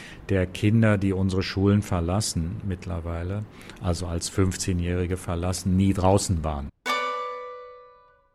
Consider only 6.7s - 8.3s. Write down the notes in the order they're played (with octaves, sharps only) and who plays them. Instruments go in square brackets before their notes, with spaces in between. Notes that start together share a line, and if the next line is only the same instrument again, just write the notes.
[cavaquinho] B4 C#5 D5 D6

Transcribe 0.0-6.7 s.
der Kinder, die unsere Schulen verlassen mittlerweile, also als 15-Jährige verlassen, nie draußen waren.